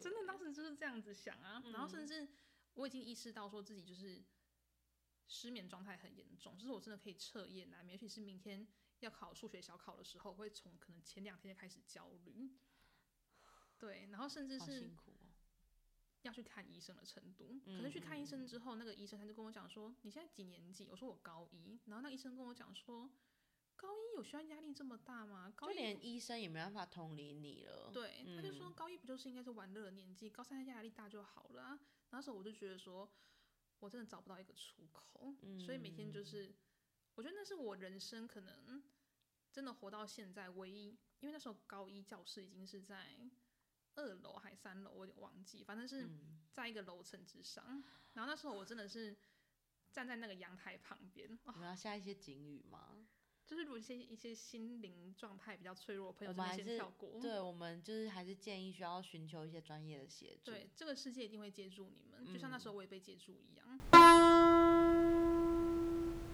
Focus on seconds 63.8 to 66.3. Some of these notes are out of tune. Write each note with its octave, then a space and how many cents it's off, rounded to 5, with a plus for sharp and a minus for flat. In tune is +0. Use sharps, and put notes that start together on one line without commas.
E4 +35